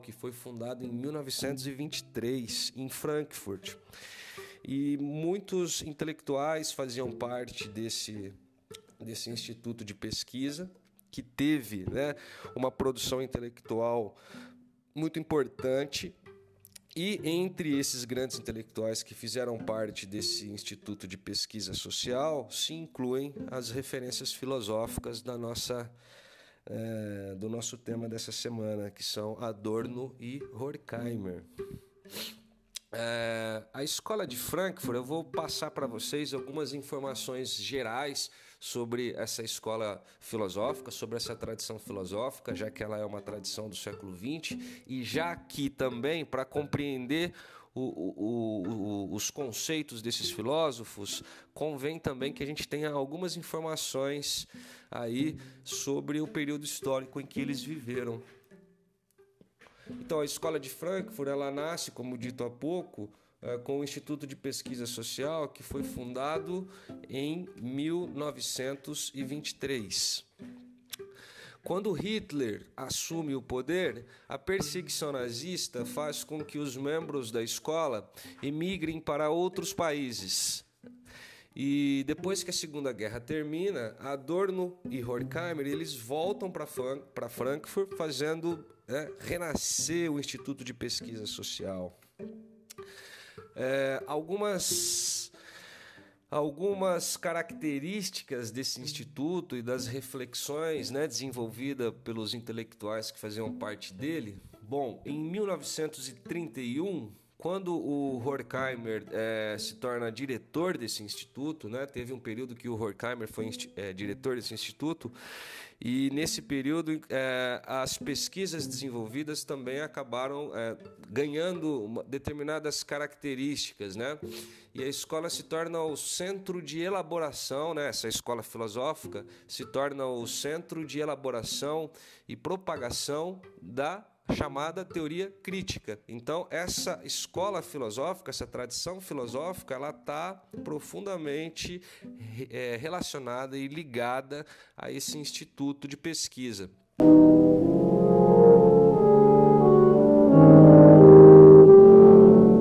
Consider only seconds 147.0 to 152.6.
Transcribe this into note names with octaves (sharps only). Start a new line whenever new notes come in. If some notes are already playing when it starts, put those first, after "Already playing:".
Already playing: E2 B2 G3 B3 D#4
F#2 C#3 F3 G#3 E4
G#4
A#4
A4
D2 D3 G3 G#4
F#4
D4
G2 D#3 G#3 C4 C#4
D4
G4
G1 F2 D3 F#3 A3 G4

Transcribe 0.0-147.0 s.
que foi fundado em 1923 em Frankfurt. E muitos intelectuais faziam parte desse, desse instituto de pesquisa, que teve né, uma produção intelectual muito importante e entre esses grandes intelectuais que fizeram parte desse Instituto de Pesquisa Social se incluem as referências filosóficas da nossa, é, do nosso tema dessa semana, que são Adorno e Horkheimer. É, a escola de Frankfurt, eu vou passar para vocês algumas informações gerais sobre essa escola filosófica, sobre essa tradição filosófica, já que ela é uma tradição do século XX, e já que também para compreender o, o, o, os conceitos desses filósofos, convém também que a gente tenha algumas informações aí sobre o período histórico em que eles viveram. Então, a escola de Frankfurt ela nasce, como dito há pouco, é, com o Instituto de Pesquisa Social, que foi fundado em 1923. Quando Hitler assume o poder, a perseguição nazista faz com que os membros da escola emigrem para outros países. E depois que a Segunda Guerra termina, Adorno e Horkheimer eles voltam para Frankfurt, fazendo né, renascer o Instituto de Pesquisa Social. É, algumas algumas características desse instituto e das reflexões né, desenvolvidas pelos intelectuais que faziam parte dele. Bom, em 1931 quando o Horkheimer é, se torna diretor desse instituto, né, teve um período que o Horkheimer foi é, diretor desse instituto, e nesse período é, as pesquisas desenvolvidas também acabaram ganhando uma, determinadas características, né? E a escola se torna o centro de elaboração, né? Essa escola filosófica se torna o centro de elaboração e propagação da chamada teoria crítica. Então, essa escola filosófica, essa tradição filosófica, ela está profundamente é, relacionada e ligada a esse instituto de pesquisa.